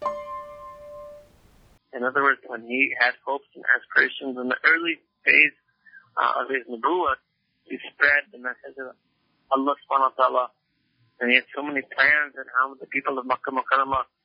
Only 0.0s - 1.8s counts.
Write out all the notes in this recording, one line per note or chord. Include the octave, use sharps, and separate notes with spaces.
D5 C6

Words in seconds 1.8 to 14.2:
in other words, when he had hopes and aspirations in the early phase uh, of his nubuwwah, he spread the message of Allah subhanahu wa ta'ala, and he had so many plans on how the people of Makkah Mukarramah